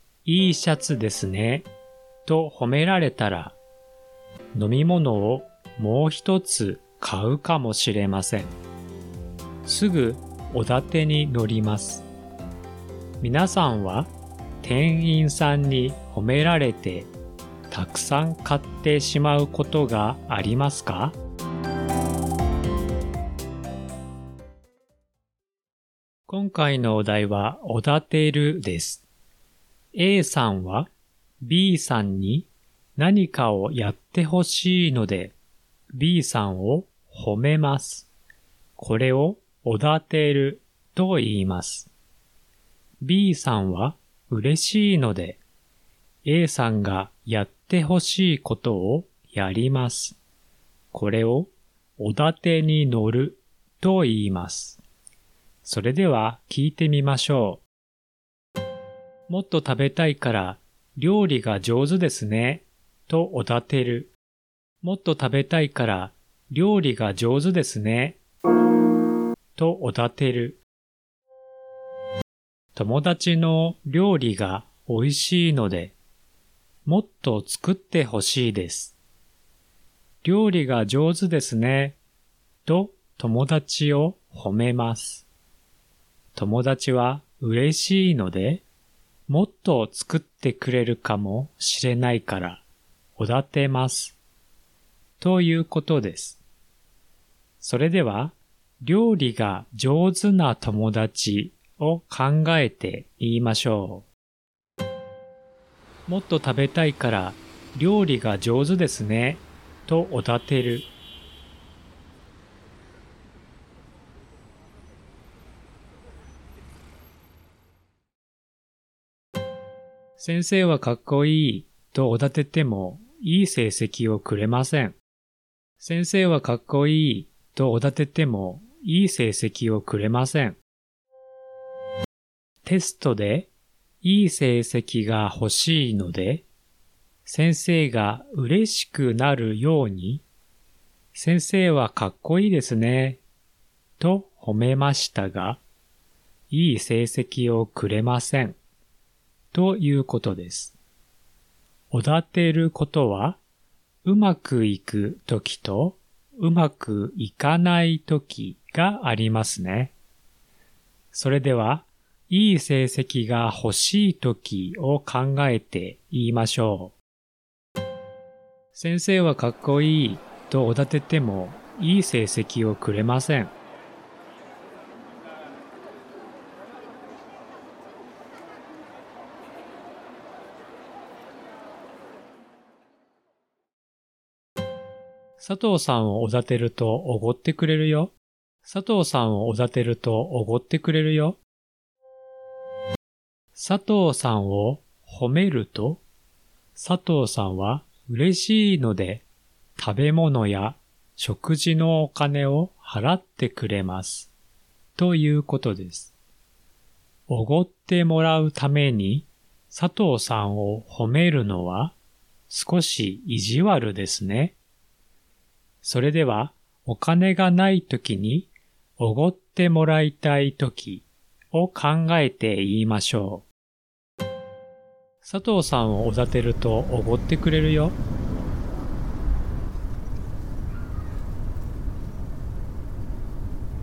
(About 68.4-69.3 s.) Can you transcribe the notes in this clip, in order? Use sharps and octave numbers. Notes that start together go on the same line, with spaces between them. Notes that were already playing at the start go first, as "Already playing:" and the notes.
F3 A#3 D#4 C#6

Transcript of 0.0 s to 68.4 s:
いいシャツですねと褒められたら、飲み物をもう一つ買うかもしれません。すぐおだてに乗ります。皆さんは店員さんに褒められてたくさん買ってしまうことがありますか？今回のお題はおだてるです。A さんは B さんに 何かをやってほしいので B さんを褒めます。これをおだてると言います。B さんは 嬉しいので A さんがやってほしいことをやります。これをおだてに乗ると言います。それでは聞いてみましょう。もっと食べたいから料理が上手ですねとおだてる。もっと食べたいから料理が上手ですね